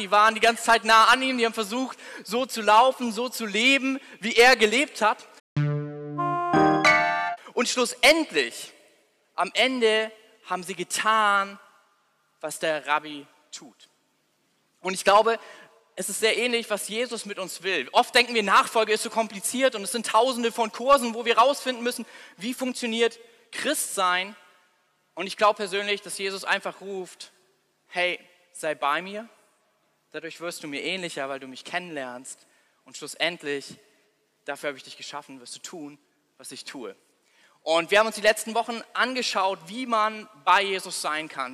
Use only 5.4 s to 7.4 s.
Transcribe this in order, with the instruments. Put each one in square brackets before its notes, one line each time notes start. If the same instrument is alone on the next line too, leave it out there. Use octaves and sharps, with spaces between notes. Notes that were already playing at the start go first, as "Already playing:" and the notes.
[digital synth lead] D3
[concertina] F4
[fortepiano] D#3 G3 [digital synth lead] G#6
[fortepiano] D#5 D6 F#6 [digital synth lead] F5 [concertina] G5 A5 [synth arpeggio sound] B6 C#7